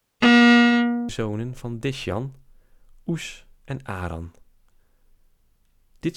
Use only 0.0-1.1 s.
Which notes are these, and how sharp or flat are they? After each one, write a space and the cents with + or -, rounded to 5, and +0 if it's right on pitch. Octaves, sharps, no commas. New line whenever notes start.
A#3 +40